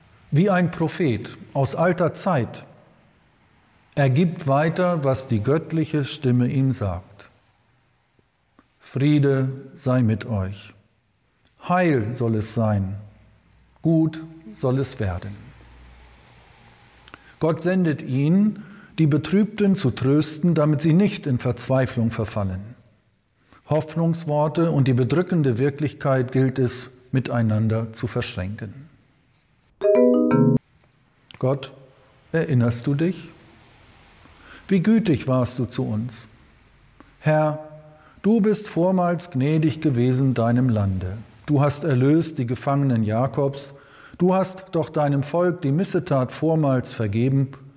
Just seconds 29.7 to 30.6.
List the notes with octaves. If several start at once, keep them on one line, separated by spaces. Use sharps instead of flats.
G4 G#4 D#5
B3 B4
D#4
C3 D#3 A#3 C4 G#4